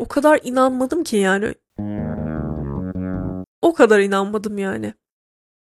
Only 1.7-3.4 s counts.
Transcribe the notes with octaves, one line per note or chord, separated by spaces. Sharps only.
G#2
D#2
D#2
C#2
C#2
F#2
F#2
G#1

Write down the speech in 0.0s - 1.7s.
O kadar inanmadım ki yani.